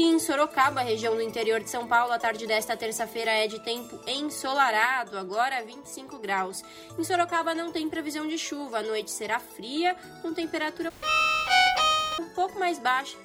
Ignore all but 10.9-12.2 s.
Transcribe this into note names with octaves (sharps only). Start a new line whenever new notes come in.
D#5 E6
F#5 G5
D#5